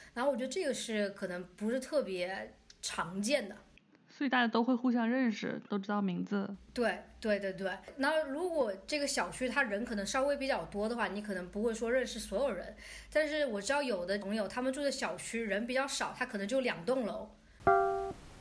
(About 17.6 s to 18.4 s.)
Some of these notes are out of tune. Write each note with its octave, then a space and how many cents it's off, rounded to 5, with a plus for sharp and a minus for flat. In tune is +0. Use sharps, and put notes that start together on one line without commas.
G4 -10 F5 -15